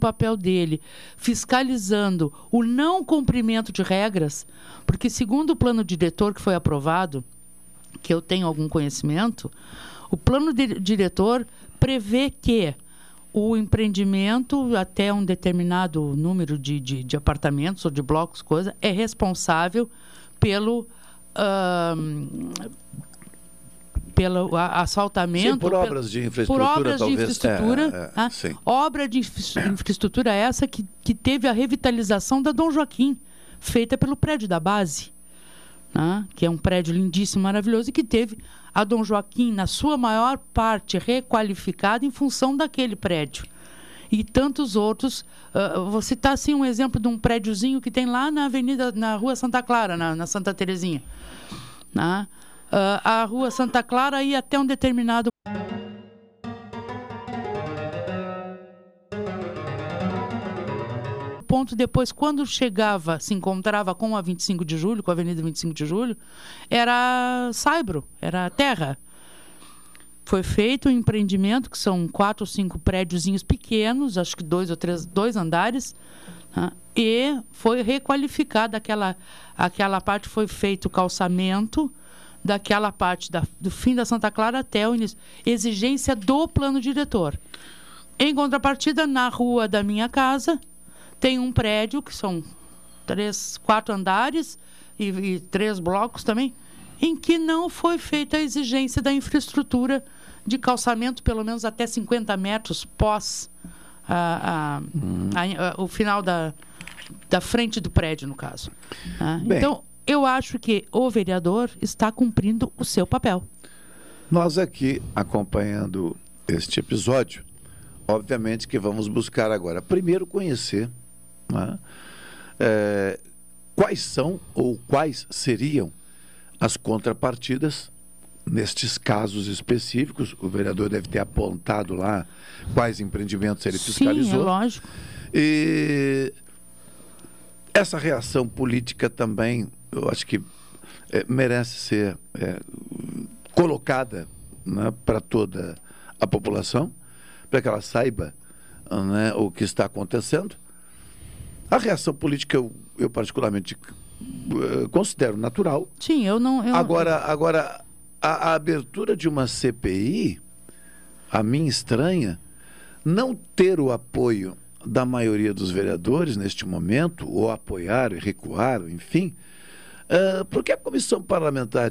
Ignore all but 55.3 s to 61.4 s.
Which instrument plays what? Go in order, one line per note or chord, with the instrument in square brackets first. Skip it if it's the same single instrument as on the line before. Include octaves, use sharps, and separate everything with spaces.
[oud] G#3
F#3
A#3
A#3
A#3
B3
A#3
B3
A#3
G#3
D#3
D#3
D#3
F3
F#3
G#3
F#3
F3
D#3
C#3
D#3
F3
F#3
A#3
B3
A#3
G#3
F#3
F3
C#3
A#2
B2
C#3
C#3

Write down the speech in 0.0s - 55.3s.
o papel dele, fiscalizando o não cumprimento de regras, porque segundo o plano diretor que foi aprovado, que eu tenho algum conhecimento, o plano di- diretor prevê que o empreendimento, até um determinado número de, de, de apartamentos ou de blocos, coisa, é responsável pelo, ahn, pelo a- asfaltamento. Sim, por obras de infraestrutura, Por obras talvez. de infraestrutura. É, é, tá? Obra de infra- infraestrutura essa que, que teve a revitalização da Dom Joaquim, feita pelo prédio da base. né? Que é um prédio lindíssimo, maravilhoso, e que teve a Dom Joaquim, na sua maior parte, requalificada em função daquele prédio. E tantos outros. ah, vou citar assim um exemplo de um prédiozinho que tem lá na Avenida, na Rua Santa Clara, na, na Santa Terezinha. Né? Ah, a Rua Santa Clara ia até um determinado